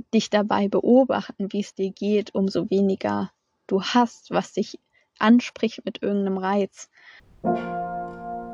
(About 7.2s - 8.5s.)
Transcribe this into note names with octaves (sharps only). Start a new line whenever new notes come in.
F3 A#3 F4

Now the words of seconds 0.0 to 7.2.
dich dabei beobachten, wie es dir geht, umso weniger du hast, was dich anspricht mit irgendeinem Reiz